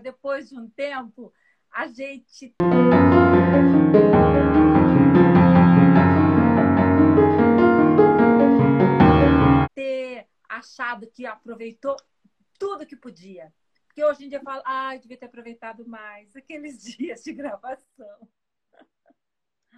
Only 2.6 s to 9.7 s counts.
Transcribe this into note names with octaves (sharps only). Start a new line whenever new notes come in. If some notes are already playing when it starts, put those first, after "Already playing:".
Already playing: F3 F4
B3
F#2
F4
F3
C#4
D#3
G#3
D#2
C#4
D#3
F2
C#3
F3
F2
F2
C#3
F#2
D#3
A#3
F#2
F#2
D#3
G#4
A#3
F4
D#3
G#4
A#3
C#4
C#3
F#3
D#2
C#4
C#3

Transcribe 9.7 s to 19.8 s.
ter achado que aproveitou tudo que podia. Porque hoje em dia eu falo, ah, devia ter aproveitado mais aqueles dias de gravação.